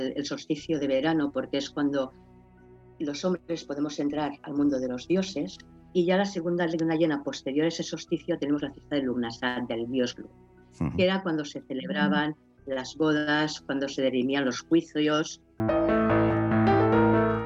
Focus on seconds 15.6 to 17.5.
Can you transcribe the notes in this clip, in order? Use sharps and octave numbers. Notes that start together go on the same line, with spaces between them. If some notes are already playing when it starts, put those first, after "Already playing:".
Already playing: A2
A1 D#5
A3
A1
A1
A2
G4
A2
A4
A1 A#4
A3